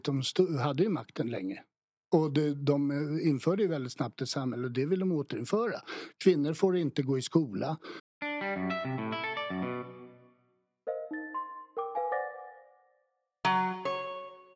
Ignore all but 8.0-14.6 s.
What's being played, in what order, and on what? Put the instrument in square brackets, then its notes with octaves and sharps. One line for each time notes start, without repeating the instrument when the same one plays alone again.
[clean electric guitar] D4
G3
F#2
E5
C3
A2
E4
A4
D5
F#2
B2
[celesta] A#4 C5 D#5 F5
D#4 A6
C6
A#4 G5 D6
B4 F5 G#5
C5 D5 F#5 D6 A6 A#6
[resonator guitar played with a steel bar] F#3
C#5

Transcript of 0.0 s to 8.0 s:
De stod, hade ju makten länge. Och det, de införde ju väldigt snabbt ett samhälle och det vill de återinföra. Kvinnor får inte gå i skola.